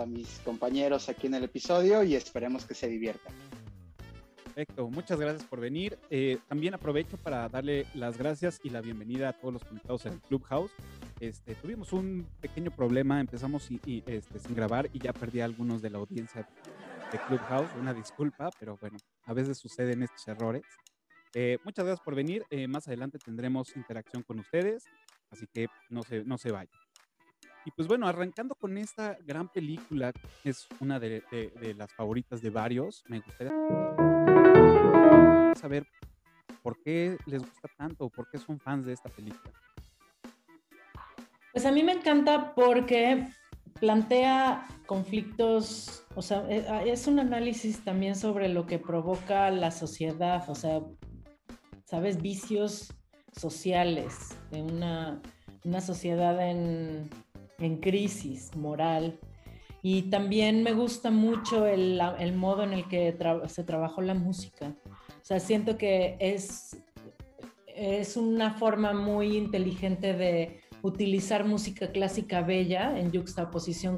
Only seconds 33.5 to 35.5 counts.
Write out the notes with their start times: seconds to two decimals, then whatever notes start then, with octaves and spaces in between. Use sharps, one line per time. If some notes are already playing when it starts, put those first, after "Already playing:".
Already playing: D#4
33.70 D#3 F#3
33.98 D#2 E4
34.26 D#3 F#3 F#4
34.36 E4
34.45 F#4
34.55 E2 A4
34.75 G#4
34.83 D#3 F#3
34.94 E4
35.03 D#4
35.12 E2 E4